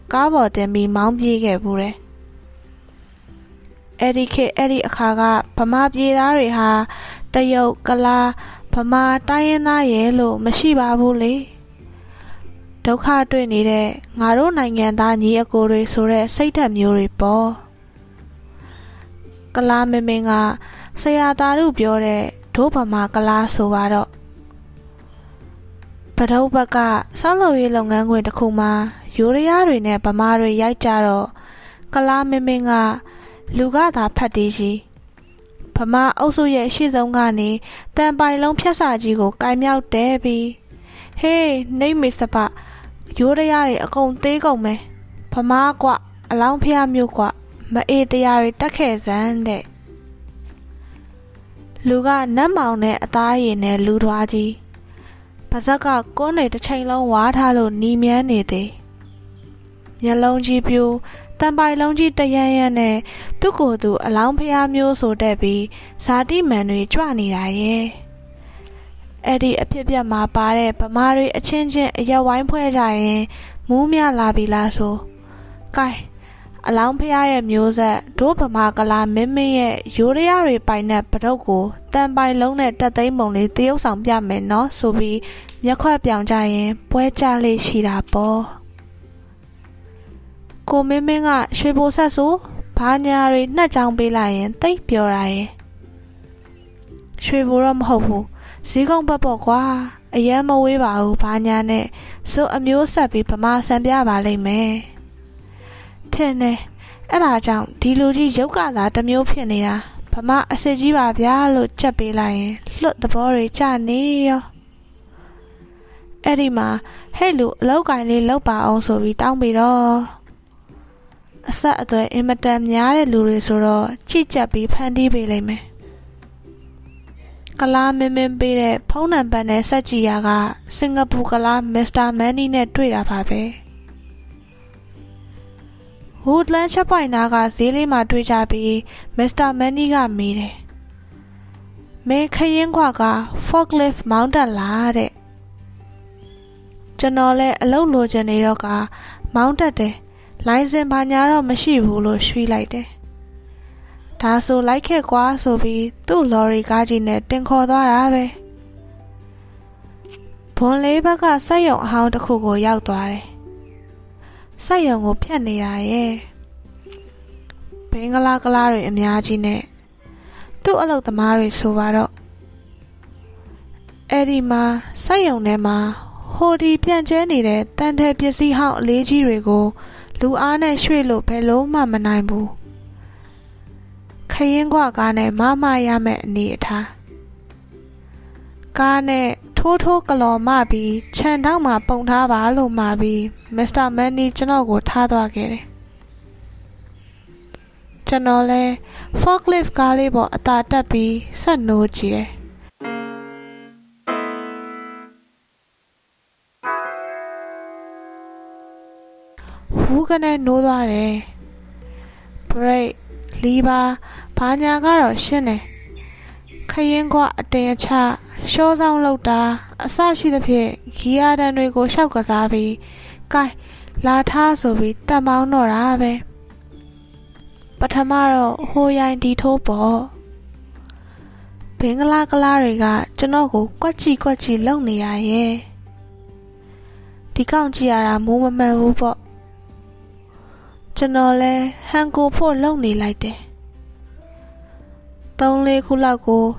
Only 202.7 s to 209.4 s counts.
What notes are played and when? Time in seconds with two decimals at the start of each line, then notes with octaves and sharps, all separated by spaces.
202.80 C#3 A#3
204.07 A3 B3 E4 C5 D#5 E5
206.63 E4 F#4 G#4 B4
206.85 C5